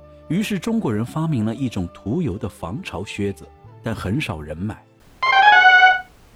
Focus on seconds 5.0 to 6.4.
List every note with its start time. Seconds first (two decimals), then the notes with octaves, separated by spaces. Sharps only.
5.23 C6
5.33 G5
5.42 G#5
5.52 F#5